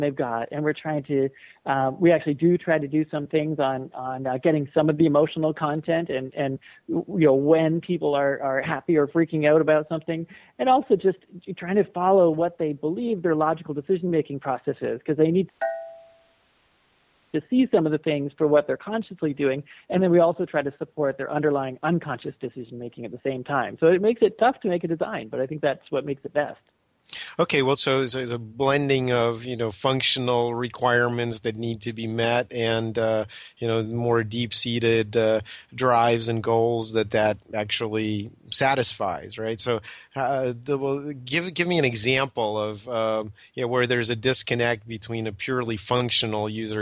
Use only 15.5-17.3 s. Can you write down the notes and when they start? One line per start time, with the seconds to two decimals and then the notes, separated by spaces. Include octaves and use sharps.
15.61 E5 G5 F#6 G6 A#6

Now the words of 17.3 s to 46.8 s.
to see some of the things for what they're consciously doing. And then we also try to support their underlying unconscious decision making at the same time. So it makes it tough to make a design but I think that's what makes it best. Okay, well, so it's, a blending of you know functional requirements that need to be met, and uh, you know more deep-seated uh, drives and goals that that actually satisfies, right? So, uh, the, well, give give me an example of um, you know where there's a disconnect between a purely functional user